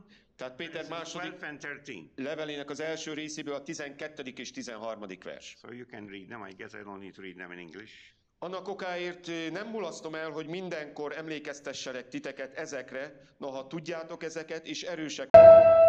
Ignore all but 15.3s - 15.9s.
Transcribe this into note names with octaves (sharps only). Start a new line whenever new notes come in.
E5